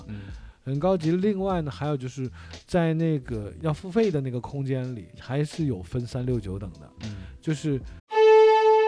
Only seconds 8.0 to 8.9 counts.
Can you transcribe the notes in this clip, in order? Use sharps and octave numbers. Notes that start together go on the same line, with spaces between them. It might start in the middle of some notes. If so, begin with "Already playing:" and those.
A4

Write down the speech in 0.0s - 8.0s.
嗯很高级。另外呢，还有就是在那个要付费的那个空间里，还是有分三六九等的，嗯就是